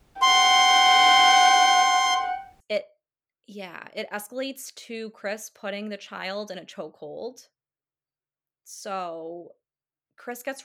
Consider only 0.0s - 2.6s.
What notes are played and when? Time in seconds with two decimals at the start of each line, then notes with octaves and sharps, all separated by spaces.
0.22 F#5 G5 C6